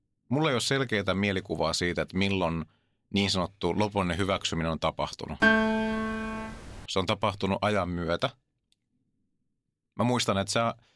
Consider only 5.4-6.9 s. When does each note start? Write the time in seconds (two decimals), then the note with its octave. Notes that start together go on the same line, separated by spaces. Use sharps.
5.42 A3 G6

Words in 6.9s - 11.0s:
Se on tapahtunut ajan myötä. Mä muistan, että sä,